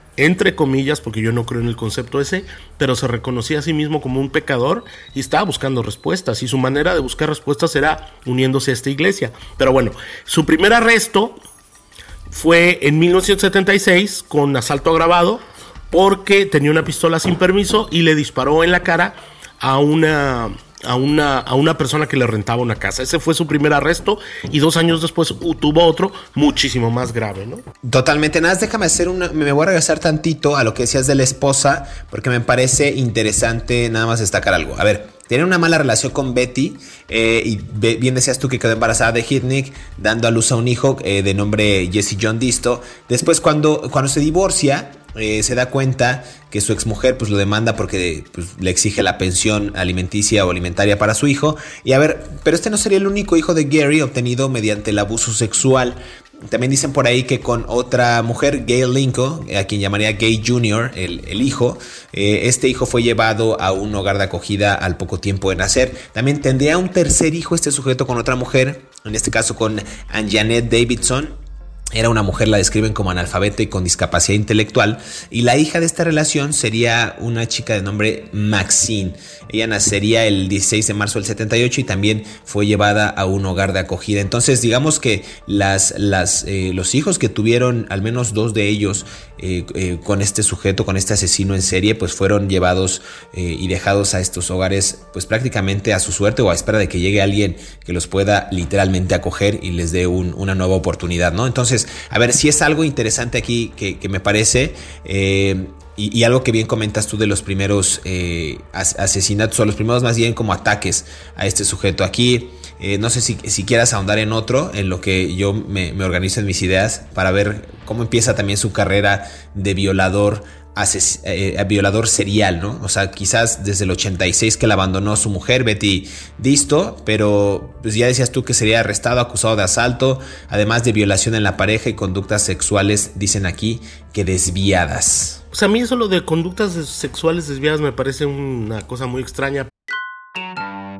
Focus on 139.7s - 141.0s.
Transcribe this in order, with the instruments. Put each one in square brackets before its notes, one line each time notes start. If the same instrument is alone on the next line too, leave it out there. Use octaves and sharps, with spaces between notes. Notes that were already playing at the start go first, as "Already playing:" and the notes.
[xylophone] C6 F#6 B6
[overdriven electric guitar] F#3 [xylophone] E7 F7
[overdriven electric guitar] D2 G2 [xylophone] A5 F6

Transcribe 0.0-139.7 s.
entre comillas, porque yo no creo en el concepto ese, pero se reconocía a sí mismo como un pecador y estaba buscando respuestas. Y su manera de buscar respuestas era uniéndose a esta iglesia. Pero bueno, su primer arresto fue en 1976 con asalto agravado porque tenía una pistola sin permiso y le disparó en la cara a una a una, a una persona que le rentaba una casa. Ese fue su primer arresto y dos años después tuvo otro muchísimo más grave, ¿no? Totalmente. Nada, déjame hacer una. Me voy a regresar tantito a lo que decías de la esposa, porque me parece interesante nada más destacar algo. A ver, tiene una mala relación con Betty eh, y bien decías tú que quedó embarazada de Hitnick, dando a luz a un hijo eh, de nombre Jesse John Disto. Después cuando, cuando se divorcia, eh, se da cuenta que su exmujer pues lo demanda porque pues, le exige la pensión alimenticia o alimentaria para su hijo. Y a ver, pero este no sería el único hijo de Gary obtenido mediante el abuso sexual también dicen por ahí que con otra mujer, Gail Lincoln, a quien llamaría Gay Jr., el, hijo, eh, este hijo fue llevado a un hogar de acogida al poco tiempo de nacer. También tendría un tercer hijo este sujeto con otra mujer, en este caso con Janet Davidson, era una mujer, la describen como analfabeta y con discapacidad intelectual. Y la hija de esta relación sería una chica de nombre Maxine. Ella nacería el 16 de marzo del 78 y también fue llevada a un hogar de acogida. Entonces, digamos que las, eh, los hijos que tuvieron, al menos dos de ellos, eh, eh, con este sujeto, con este asesino en serie, pues fueron llevados y dejados a estos hogares, pues prácticamente a su suerte o a espera de que llegue alguien que los pueda literalmente acoger y les dé una nueva oportunidad, ¿no? Entonces, a ver, si es algo interesante aquí que, me parece. Eh, y, algo que bien comentas tú de los primeros eh, asesinatos, o los primeros más bien como ataques a este sujeto. Aquí, eh, no sé si, quieras ahondar en otro, en lo que yo me, me organizo en mis ideas, para ver cómo empieza también su carrera de violador eh, violador serial, ¿no? O sea, quizás desde el 86 que la abandonó su mujer, Betty Disto, pero pues ya decías tú que sería arrestado, acusado de asalto, además de violación en la pareja y conductas sexuales, dicen aquí, que desviadas. Sea, a mí eso lo de conductas sexuales desviadas me parece una cosa muy extraña,